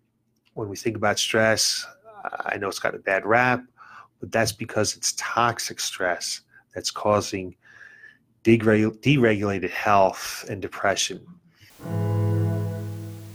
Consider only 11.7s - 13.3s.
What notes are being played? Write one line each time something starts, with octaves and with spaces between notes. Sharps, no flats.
G#2 E3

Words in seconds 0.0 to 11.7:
When we think about stress, I know it's got a bad rap, but that's because it's toxic stress that's causing deregulated health and depression.